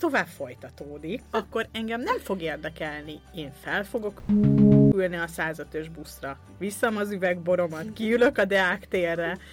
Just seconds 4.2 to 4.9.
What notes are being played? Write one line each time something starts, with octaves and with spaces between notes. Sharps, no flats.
G#3
C#3
G#3
C#3